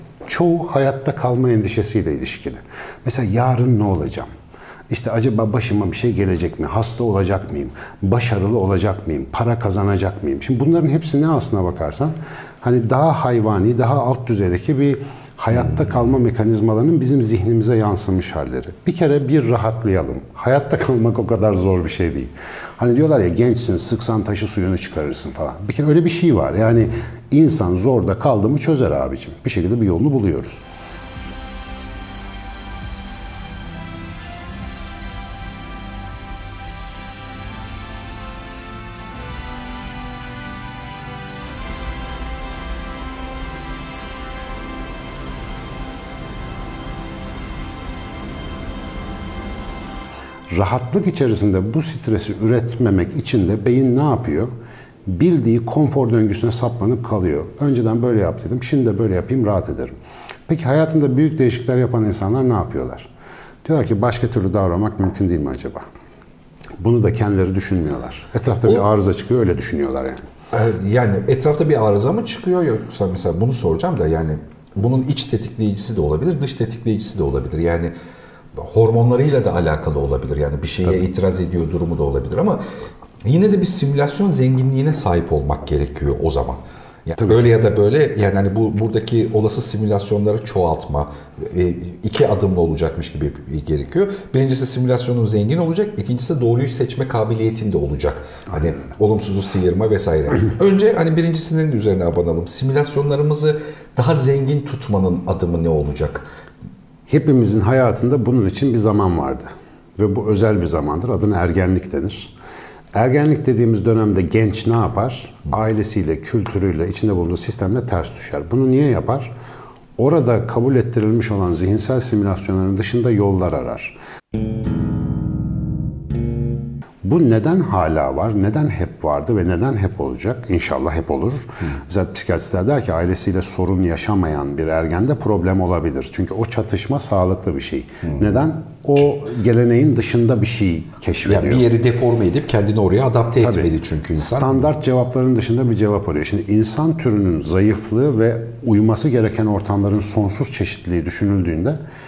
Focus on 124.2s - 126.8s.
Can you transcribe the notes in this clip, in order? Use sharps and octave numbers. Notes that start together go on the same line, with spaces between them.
C2 A2
D1 B1 E2 G#2
C#2 A#2